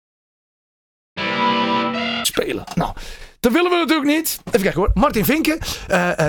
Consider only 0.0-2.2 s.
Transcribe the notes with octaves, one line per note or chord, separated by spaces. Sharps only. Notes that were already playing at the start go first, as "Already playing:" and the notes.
G3 A#3 E4 B4 B5
E5 F5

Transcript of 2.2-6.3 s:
spelen. Nou, dat willen we natuurlijk niet. Even kijken hoor. Martin Vinken. eh,